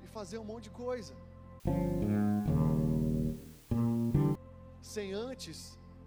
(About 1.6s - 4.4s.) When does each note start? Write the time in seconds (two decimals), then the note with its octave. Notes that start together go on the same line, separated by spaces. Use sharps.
1.65 G1 F3 C#4
2.02 G#2
2.46 D#1 D#2 C#3
3.71 A#2
4.14 D3 E3 G3 D4